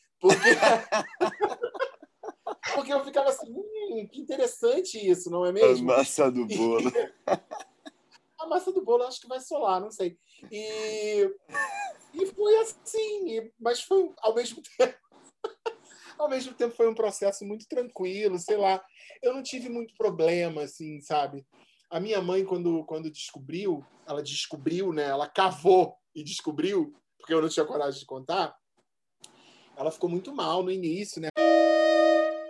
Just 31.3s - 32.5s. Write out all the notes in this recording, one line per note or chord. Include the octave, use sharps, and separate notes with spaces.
E4 D5 D#5 F5